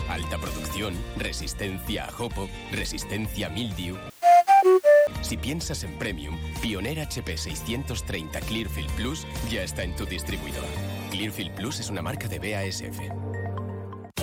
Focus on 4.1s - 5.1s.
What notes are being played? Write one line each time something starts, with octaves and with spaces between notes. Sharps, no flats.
F5
G5
F#4
D5